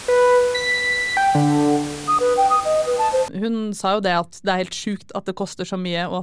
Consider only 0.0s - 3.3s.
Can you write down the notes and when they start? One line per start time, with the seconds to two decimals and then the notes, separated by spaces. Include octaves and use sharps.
0.08 B4
0.54 B6
1.17 G5
1.35 D3
2.07 D#6
2.20 B4
2.37 G5
2.50 D#6
2.65 D#5
2.86 B4
2.98 A5
3.12 C5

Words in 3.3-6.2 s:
hun sa jo det at det er helt sjukt at det koster så mye, og